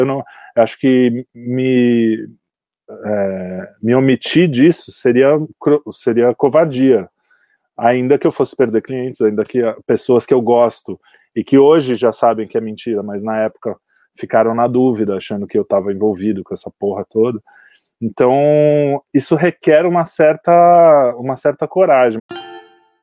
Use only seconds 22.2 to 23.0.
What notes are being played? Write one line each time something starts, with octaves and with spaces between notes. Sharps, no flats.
F4 A4 G5